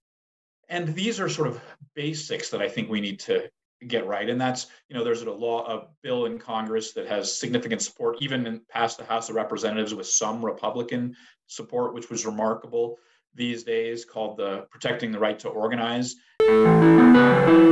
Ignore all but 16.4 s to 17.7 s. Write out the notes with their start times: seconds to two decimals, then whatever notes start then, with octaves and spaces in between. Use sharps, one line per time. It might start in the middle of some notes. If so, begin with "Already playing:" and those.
Already playing: A4
16.48 A2
16.65 E3
16.82 E4
16.98 B3
17.14 C#3 B4
17.31 F#3
17.47 E4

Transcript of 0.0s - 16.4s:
And these are sort of basics that I think we need to get right. And that's, you know, there's a law, a bill in Congress that has significant support, even in, past the House of Representatives with some Republican support, which was remarkable these days, called the Protecting the Right to Organize